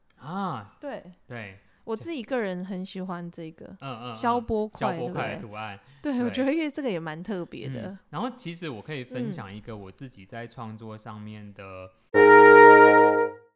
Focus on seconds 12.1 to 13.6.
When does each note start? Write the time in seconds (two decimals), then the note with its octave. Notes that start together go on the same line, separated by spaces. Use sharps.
12.15 G#2 A#4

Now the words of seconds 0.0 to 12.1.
啊，对对，我自己个人很喜欢这个嗯嗯，消嗯波块，图案，对，我对觉得因为这个也蛮特别的嗯。然后其实我可以分嗯享一个我自己在创作上面的，